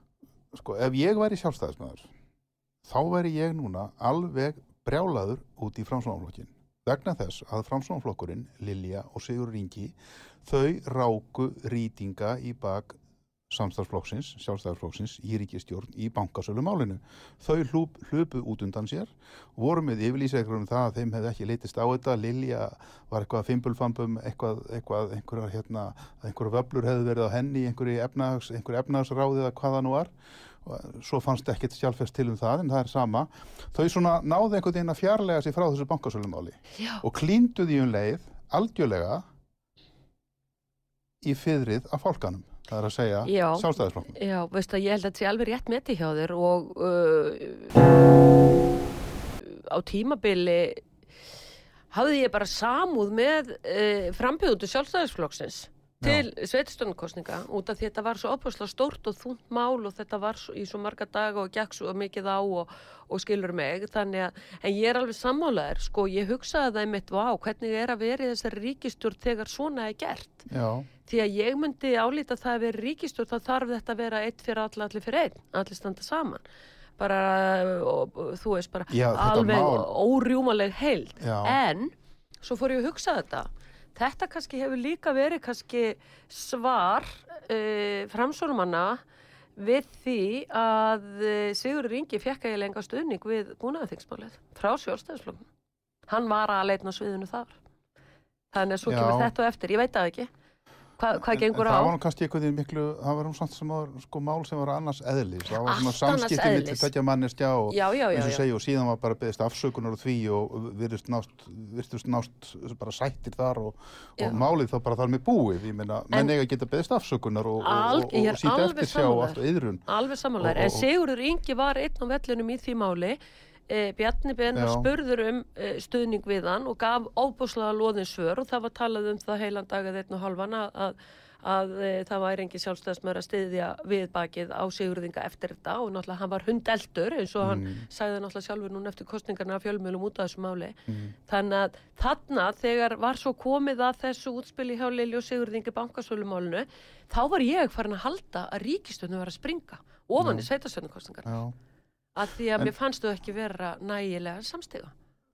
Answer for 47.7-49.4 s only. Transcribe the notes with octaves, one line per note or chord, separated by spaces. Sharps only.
F#2 C#3 F3 B3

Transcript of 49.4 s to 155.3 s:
á tímabili hafði ég bara samúð með uh, frambjöðundu sjálfstæðisflokksins til sveitistöndkostninga út af því þetta var svo opaslega stórt og þúnt mál og þetta var svo, í svo marga daga og gekk svo mikið á og, og skilur mig þannig að, en ég er alveg sammálaður sko, ég hugsaði það mitt, vá, hvernig er að vera í þessari ríkistjórn þegar svona er gert? Já, því að ég myndi álíta það að vera ríkistjórn þá þarf þetta að vera eitt fyrir alla, allir fyrir einn, allir standa saman. Bara, og, þú veist bara Já, alveg mál- órjúmaleg heild. Já. en svo fór ég að hugsa þetta þetta kannski hefur líka verið kannski svar uh, framsórumanna við því að uh, Sigurður Ingi fekk að ég lenga stuðning við búnaðarþingsmálið frá sjálfstæðisflokkum hann var að leitna sviðinu þar. Þannig að svo kemur þetta á eftir, ég veit það ekki Hva, hvað gengur en á? það var nú kannski einhvern veginn miklu það var nú samt sem var sko mál sem var annars eðlis. Það var svona Allt annars samskipti mitt til tekja manneskja og Já, já, já, eins og segja og síðan var bara beðist afsökunar og því og virðist nást, virðist nást bara sættir þar og, og málið þá bara þar með búið. Ég meina, menn En- eiga geta beðist afsökunar og, og, og, síta eftir sjá og allt og yðrun Alveg samanlegar, Og- en Sigurður Ingi var einn á vellinum í því máli e, Bjarni Ben var Já. spurður um e, stuðning við hann og gaf óbúslega loðin svör og það var talað um það heilan dag eða einn og halvan að, að, að e, það væri engin sjálfstæðsmör að styðja við bakið á Sigurðinga eftir þetta og náttúrulega hann var hundeldur eins og hann sagði náttúrulega sjálfur núna eftir kostningarna af fjölmjölum út af þessu máli. Þannig að þarna þegar var svo komið að þessu útspili hjá Lili og Sigurðingi bankasölumálinu þá var ég farin að halda að ríkistöðinu var að springa ofan í sveitastöðnukostningar Já. Að því að En- mér fannst þau ekki vera nægilega samstiga.